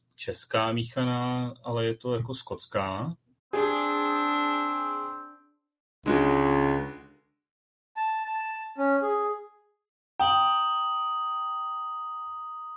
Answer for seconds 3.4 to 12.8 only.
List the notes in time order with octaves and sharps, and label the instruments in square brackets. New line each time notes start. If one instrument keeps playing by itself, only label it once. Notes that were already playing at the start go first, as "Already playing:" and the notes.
[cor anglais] C4 [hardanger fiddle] D4 [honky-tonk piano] G#4
[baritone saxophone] C#2 [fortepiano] D3 G#3 F#4
[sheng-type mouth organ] A5
A5
C#4
G#4
[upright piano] G5 [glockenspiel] A#5 D#6 F#7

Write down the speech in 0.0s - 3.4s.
česká míchaná, ale je to jako skotská.